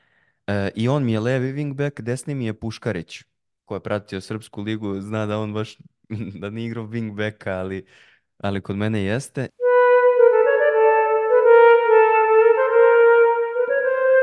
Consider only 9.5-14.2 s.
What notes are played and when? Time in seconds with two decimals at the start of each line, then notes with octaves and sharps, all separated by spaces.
9.61 B4
10.17 A#4
10.31 A4
10.45 C#5
10.59 D5
10.73 A4
11.30 B4
11.44 A#4
11.86 A4
12.28 A4
12.42 A#4
12.57 C5
12.70 A#4
13.55 B4
13.69 C#5
13.83 C5